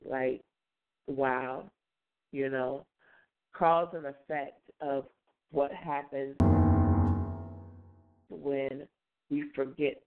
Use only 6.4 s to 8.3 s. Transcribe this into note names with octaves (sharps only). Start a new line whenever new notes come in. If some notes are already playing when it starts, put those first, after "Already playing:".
Already playing: F#1 E2 D#3 F#3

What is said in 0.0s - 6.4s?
like, wow, you know, cause and effect of what happens